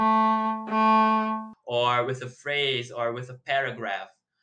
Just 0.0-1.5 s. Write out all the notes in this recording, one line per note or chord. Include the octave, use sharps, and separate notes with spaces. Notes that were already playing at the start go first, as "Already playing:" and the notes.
Already playing: A3
A3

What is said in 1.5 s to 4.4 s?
or with a phrase or with a paragraph.